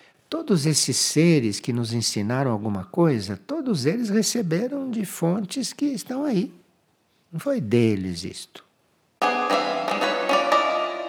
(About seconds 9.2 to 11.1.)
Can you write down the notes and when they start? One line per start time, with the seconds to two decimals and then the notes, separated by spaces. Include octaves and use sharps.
9.22 B3 D4 G#4 C5
9.50 E3 C4 F#4 E5 F5
9.88 F3 G3 G#3
10.01 D#4 F4 B4 C#5
10.29 C#4 F4 D5
10.52 E4 F4 D5 D#5